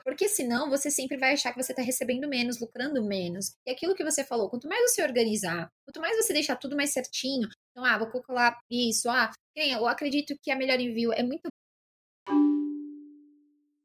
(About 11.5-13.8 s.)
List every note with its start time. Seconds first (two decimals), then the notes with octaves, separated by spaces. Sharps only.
12.27 D4 F#4 G4 B5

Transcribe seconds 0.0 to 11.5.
Porque senão você sempre vai achar que você está recebendo menos, lucrando menos. E aquilo que você falou, quanto mais você organizar, quanto mais você deixar tudo mais certinho, então, ah, vou calcular isso, ah, eu acredito que a Melhor Envio é muito